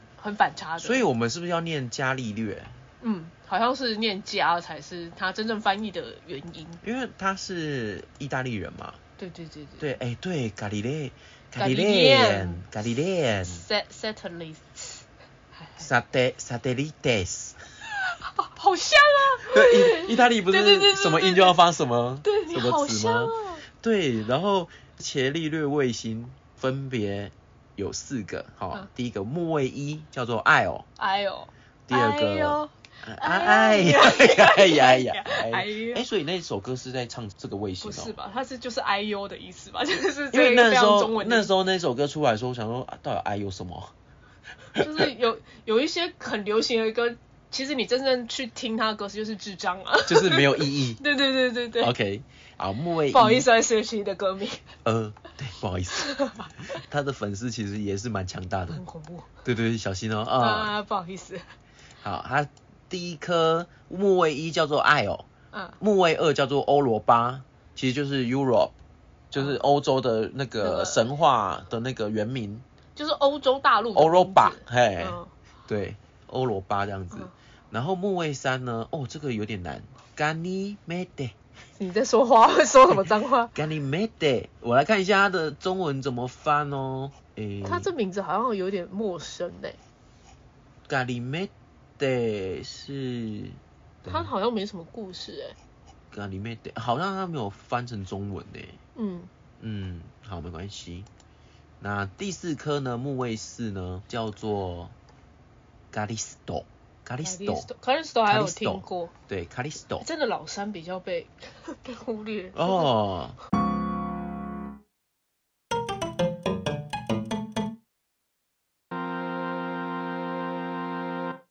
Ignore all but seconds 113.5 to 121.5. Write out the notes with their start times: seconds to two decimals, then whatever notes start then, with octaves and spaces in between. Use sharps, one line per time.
113.53 C#2 F3 B3 C#6
115.71 A#4
115.89 G4
116.02 E4
116.19 F3
116.46 F#2
116.67 D3
116.93 G#5
117.10 A2
117.31 A3
117.57 A3
118.91 F3 C4 A#4